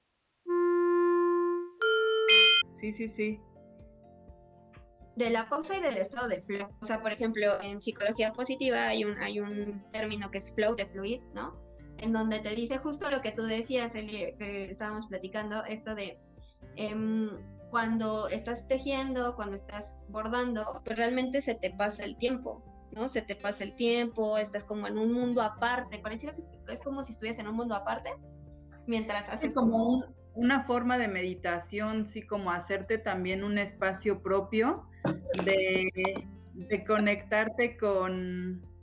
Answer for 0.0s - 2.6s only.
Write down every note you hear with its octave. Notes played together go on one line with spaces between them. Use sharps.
F4
A4 F6
C7 D#7 G7